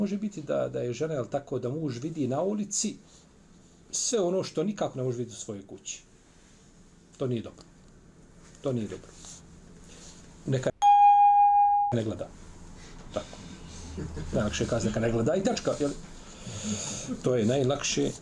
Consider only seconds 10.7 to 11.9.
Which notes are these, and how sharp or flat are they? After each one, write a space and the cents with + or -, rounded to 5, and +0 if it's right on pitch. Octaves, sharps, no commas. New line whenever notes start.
G#5 -30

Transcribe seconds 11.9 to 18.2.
ne gleda. Tako. Najlakše je kazati neka ne gleda i tačka. Jel? To je najlakše